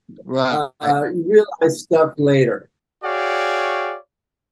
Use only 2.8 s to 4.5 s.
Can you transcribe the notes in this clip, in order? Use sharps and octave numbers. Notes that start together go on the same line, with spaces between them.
F#4 G#4 C#5 D5 F5 G5